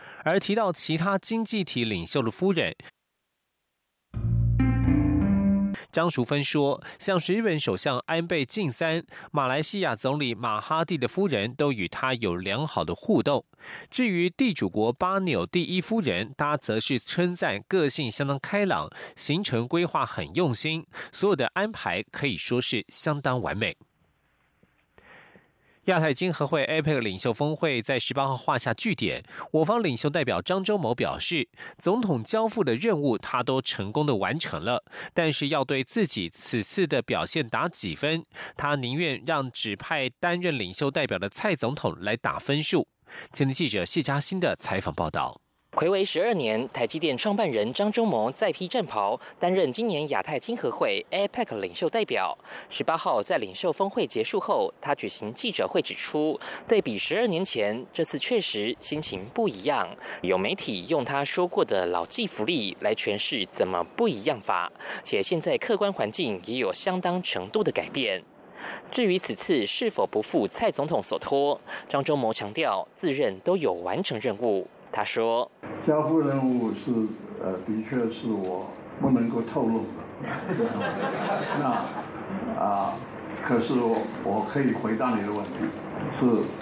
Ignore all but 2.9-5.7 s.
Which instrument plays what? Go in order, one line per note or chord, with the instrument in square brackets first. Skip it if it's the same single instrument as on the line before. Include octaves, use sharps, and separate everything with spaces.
[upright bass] A#1 A#2
[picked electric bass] C4
E2 D4
[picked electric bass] G3 [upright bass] G#3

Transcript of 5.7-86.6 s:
张淑芬说，像是日本首相安倍晋三、马来西亚总理马哈蒂的夫人都与他有良好的互动。至于地主国巴纽第一夫人，她则是称赞个性相当开朗，行程规划很用心，所有的安排可以说是相当完美。亚太经合会 APEC 领袖峰会在十八号画下句点。我方领袖代表张周某表示，总统交付的任务他都成功的完成了，但是要对自己此次的表现打几分，他宁愿让指派担任领袖代表的蔡总统来打分数。前天记者谢佳欣的采访报道。魁违十二年，台积电创办人张忠谋再披战袍，担任今年亚太经合会 APEC 领袖代表。十八号在领袖峰会结束后，他举行记者会指出，对比十二年前，这次确实心情不一样。有媒体用他说过的老骥伏枥来诠释怎么不一样法，且现在客观环境也有相当程度的改变。至于此次是否不负蔡总统所托，张忠谋强调，自认都有完成任务。他说：“交付任务是，呃，的确是我不能够透露的。那啊，可是我我可以回答你的问题，是